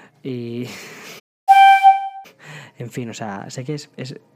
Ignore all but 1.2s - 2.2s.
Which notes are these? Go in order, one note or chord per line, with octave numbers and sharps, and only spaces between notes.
G5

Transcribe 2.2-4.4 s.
en fin, o sea, sé que es, es